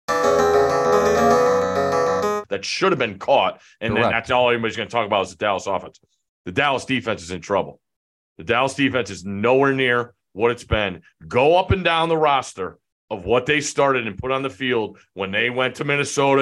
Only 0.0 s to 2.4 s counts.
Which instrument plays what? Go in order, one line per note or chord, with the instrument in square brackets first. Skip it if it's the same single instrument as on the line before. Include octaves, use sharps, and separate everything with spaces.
[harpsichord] E3 D4
E2 C#4
E2 C4
C#3
E3
E2
G#3
E2 A3
C#3 A#3
E3 B3
F#2
F#2
C#3
E3
F#2
G#3